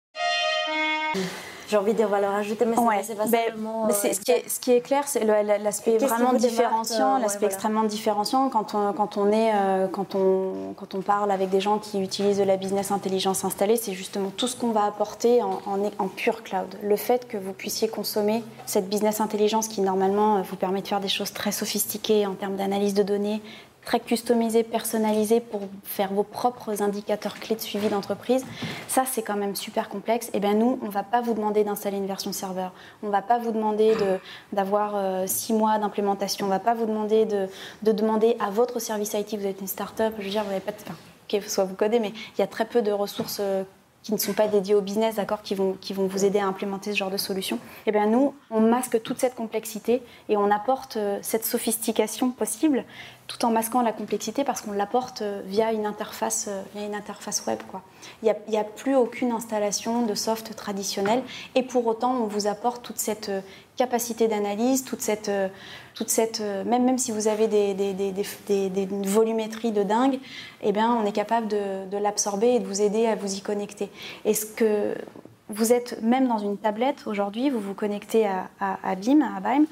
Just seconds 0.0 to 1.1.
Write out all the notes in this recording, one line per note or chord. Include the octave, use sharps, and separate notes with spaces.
D#5 F5
D#4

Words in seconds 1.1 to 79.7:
j'ai envie de dire valeur ajoutée, mais c'est pas ben, seulement. Euh, ce, qui est, ce, qui est, clair, c'est l'aspect vraiment différenciant, euh, l'aspect extrêmement différenciant quand on, quand on est, euh, quand on, quand on parle avec des gens qui utilisent de la business intelligence installée, c'est justement tout ce qu'on va apporter en, en, en, pure cloud. Le fait que vous puissiez consommer cette business intelligence qui normalement vous permet de faire des choses très sophistiquées en termes d'analyse de données, très customisé, personnalisé pour faire vos propres indicateurs clés de suivi d'entreprise. Ça, c'est quand même super complexe. Et eh bien nous, on ne va pas vous demander d'installer une version serveur. On ne va pas vous demander d'avoir euh, six mois d'implémentation. On ne va pas vous demander de, de, demander à votre service IT, vous êtes une start-up, je veux dire, vous n'avez pas de... Enfin, ok, soit vous codez, mais il y a très peu de ressources euh, qui ne sont pas dédiés au business, d'accord, qui vont, qui vont vous aider à implémenter ce genre de solution. Eh bien, nous, on masque toute cette complexité et on apporte euh, cette sophistication possible tout en masquant la complexité parce qu'on l'apporte euh, via une interface, euh, via une interface web. Il n'y a, a, plus aucune installation de soft traditionnel et pour autant, on vous apporte toute cette capacité d'analyse, toute cette, toute cette même, même si vous avez des, des, des, des, volumétries de dingue, eh bien, on est capable de, de l'absorber et de vous aider à vous y connecter. Est-ce que vous êtes même dans une tablette aujourd'hui, vous vous connectez à, à, BIM, à BIM.